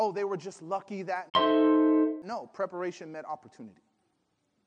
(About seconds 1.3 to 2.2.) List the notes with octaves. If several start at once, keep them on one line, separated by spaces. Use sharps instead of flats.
D#4 A4 C5 E5 C6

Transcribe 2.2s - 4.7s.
No, preparation met opportunity.